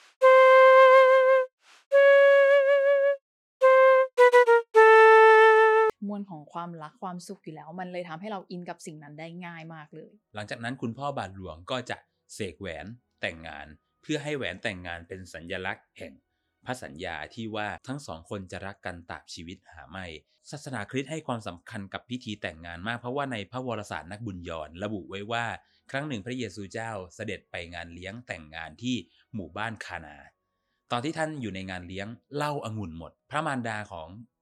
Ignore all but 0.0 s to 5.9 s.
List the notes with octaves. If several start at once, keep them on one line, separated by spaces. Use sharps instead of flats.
C5
C#5
C5
B4
B4
A#4
A4